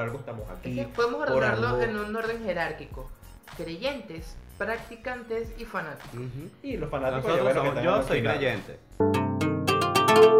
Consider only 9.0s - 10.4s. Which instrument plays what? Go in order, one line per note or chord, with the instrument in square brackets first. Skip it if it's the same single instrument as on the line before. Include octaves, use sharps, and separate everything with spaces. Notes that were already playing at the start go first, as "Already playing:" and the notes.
Already playing: [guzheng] G2 A3 A4
C3
D#3
C4 G4
F4
C3 G4
A3 A4
F4
A3 G4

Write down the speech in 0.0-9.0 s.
algo estamos Es aquí. que podemos ordenarlo algo- en un orden jerárquico. Creyentes, practicantes y fanáticos. Y los fanáticos, Nosotros somos- yo soy creyente.